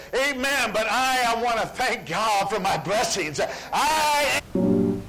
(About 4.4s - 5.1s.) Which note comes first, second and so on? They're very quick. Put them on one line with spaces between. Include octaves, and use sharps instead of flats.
F#3 A#2 G2 G3